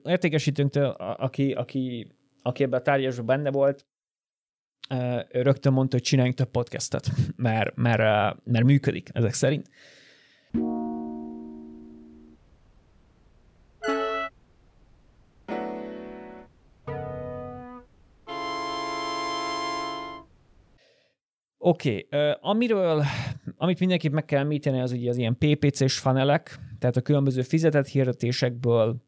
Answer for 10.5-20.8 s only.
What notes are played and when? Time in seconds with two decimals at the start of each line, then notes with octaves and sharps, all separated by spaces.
10.54 A#3 D#4 F#4
13.84 C#4 A4 E5 F#6
15.48 F#3 A3 B3 D4 E4 F#4
16.87 G1 F2 C#3 B3 A4 A#4 D#5
18.28 C#3 E4 F4 A4 C6